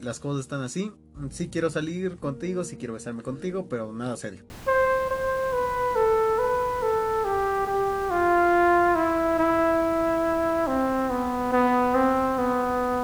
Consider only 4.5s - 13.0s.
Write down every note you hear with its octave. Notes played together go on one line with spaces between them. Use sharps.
C5
C5
B4
A4
B4
A4
G4
G4
F4
E4
E4
C4
B3
B3
C4
B3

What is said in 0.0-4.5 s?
Las cosas están así, sí quiero salir contigo, sí quiero besarme contigo, pero nada serio.